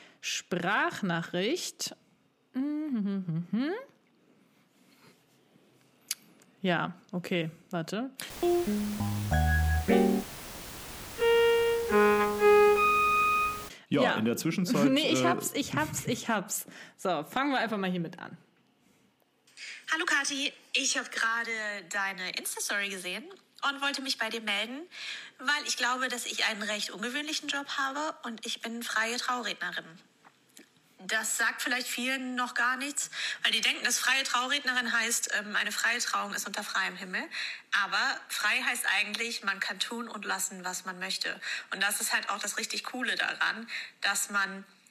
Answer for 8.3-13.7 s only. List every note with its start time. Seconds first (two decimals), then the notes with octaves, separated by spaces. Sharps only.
8.43 F4
8.67 G#3
9.00 G#2
9.31 D#2 F#5 G#6
9.88 G3 A#3 C#4 F#4 G4
11.19 A#4
11.89 G#3
12.40 G#4
12.78 D#6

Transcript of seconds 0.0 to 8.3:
Sprachnachricht. Mhm. Ja, okay, warte.